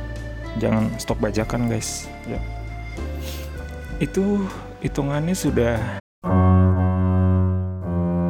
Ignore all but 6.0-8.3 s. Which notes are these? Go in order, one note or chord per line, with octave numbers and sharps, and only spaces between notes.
F#2
F#2
F2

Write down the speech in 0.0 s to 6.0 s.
jangan stop bajakan guys. Ya. Itu hitungannya sudah